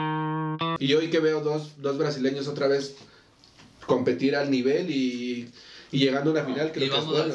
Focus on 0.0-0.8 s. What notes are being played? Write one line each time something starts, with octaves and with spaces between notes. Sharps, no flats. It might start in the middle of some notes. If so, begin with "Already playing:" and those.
Already playing: D#3
E3